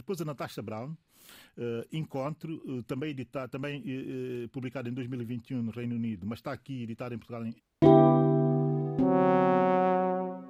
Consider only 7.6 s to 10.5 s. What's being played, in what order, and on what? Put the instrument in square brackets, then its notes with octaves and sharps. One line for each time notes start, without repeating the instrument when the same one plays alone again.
[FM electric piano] D3 B3 [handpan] E4 G4
[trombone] F#3 [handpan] C4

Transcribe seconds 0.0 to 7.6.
Depois a Natasha Brown, uh, Encontro, uh, também, editado, também publicado em 2021 no Reino Unido, mas está aqui editado em Portugal,